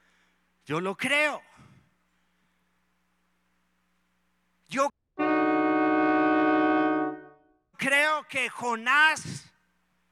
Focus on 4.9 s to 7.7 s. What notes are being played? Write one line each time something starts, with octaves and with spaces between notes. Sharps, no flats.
D3 D#4 F#4